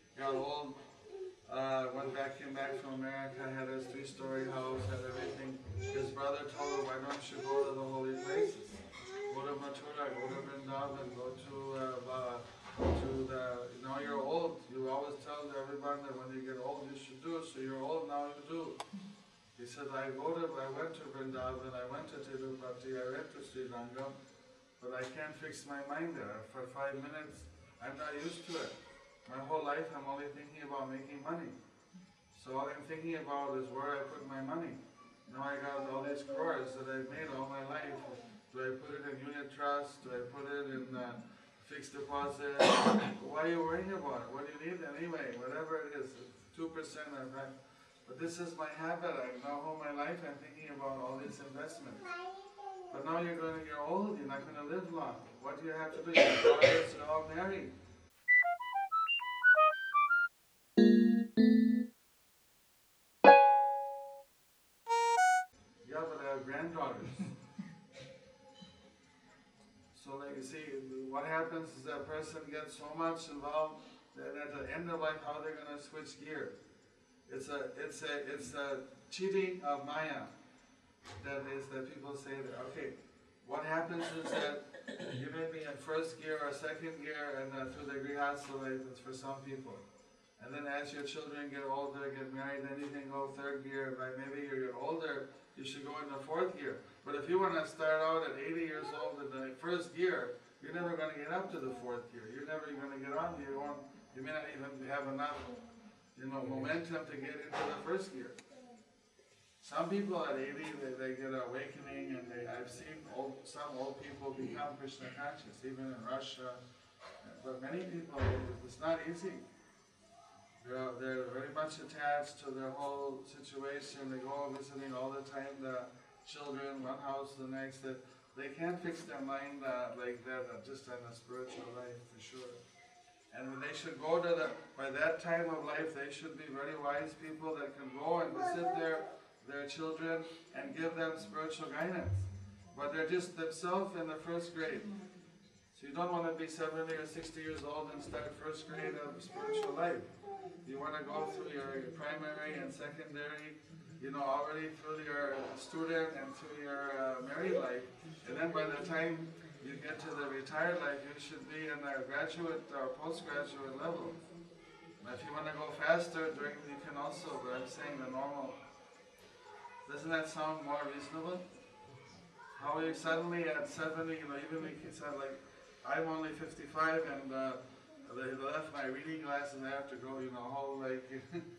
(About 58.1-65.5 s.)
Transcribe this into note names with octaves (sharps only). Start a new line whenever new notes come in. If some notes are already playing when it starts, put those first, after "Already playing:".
B6
F5
B5
G5
E6
F7
B5
F#6
D#5
G6
D6
F6
G#3 A#3 F4
A3 B3
B4 C#5 G#5
A#4
F#5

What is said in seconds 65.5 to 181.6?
Yeah, but I have granddaughters. So like you see, what happens is that person gets so much involved that at the end of life, how they're going to switch gear. It's a, it's a, it's a cheating of Maya. That is that people say that okay, what happens is that you may be in first gear or second gear, and uh, through the grihastha life, it's for some people. And then as your children get older, get married, then you can go third gear. By maybe you're older, you should go in the fourth year. But if you want to start out at 80 years old in the first year, you're never going to get up to the fourth year. You're never going to get on. You won't. You may not even have enough, you know, momentum to get into the first year. Some people at 80, they, they get an awakening and they, I've seen old, some old people become Krishna conscious, even in Russia. But many people, it's not easy. They're, they're very much attached to their whole situation. They go visiting all the time the children, one house to the next. That they can't fix their mind uh, like that, uh, just on a spiritual life for sure. And they should go to the, by that time of life, they should be very wise people that can go and visit their, their children and give them spiritual guidance. But they're just themselves in the first grade. So you don't want to be 70 or 60 years old and start first grade of spiritual life. You want to go through your, primary and secondary, you know, already through your student and through your uh, married life. And then by the time you get to the retired life, you should be in a graduate or postgraduate level. If you want to go faster, during you can also, but I'm saying the normal. Doesn't that sound more reasonable? How are you suddenly at 70, you know, even if you said like, I'm only 55 and uh, they left my reading glasses and I have to go, you know, whole like,